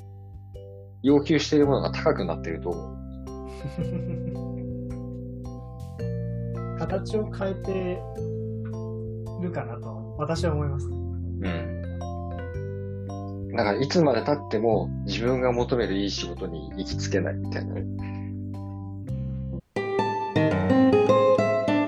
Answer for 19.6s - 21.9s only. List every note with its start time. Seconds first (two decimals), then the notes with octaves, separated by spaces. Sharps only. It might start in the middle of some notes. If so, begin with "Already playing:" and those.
19.76 G4
19.99 A5
20.36 D#3
20.51 F#2
20.70 C4
20.92 G#4
21.09 C5
21.38 E5
21.68 D4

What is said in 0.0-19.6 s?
要求しているものが高くなってると思う。形を変えてるかなと私は思います。うん。だから、いつまで経っても自分が求めるいい仕事に行きつけないみたいなね。